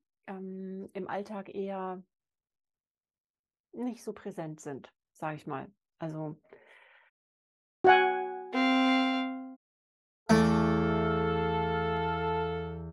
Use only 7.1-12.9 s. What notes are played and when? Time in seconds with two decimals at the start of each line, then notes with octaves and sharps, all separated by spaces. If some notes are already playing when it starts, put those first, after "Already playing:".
7.84 F#4 F#5 G#5
8.53 C4 F5
10.30 E2 A3 E4 A4 F5 D6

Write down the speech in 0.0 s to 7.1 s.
ähm, im Alltag eher nicht so präsent sind, sage ich mal. Also